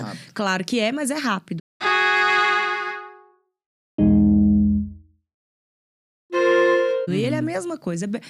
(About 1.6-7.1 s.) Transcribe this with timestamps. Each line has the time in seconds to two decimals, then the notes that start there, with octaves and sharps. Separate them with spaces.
1.81 F#4 G#4
3.98 B1 E2 G#3 D#4
6.33 F4 A#4 C5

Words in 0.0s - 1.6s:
Que claro que é, mas é rápido.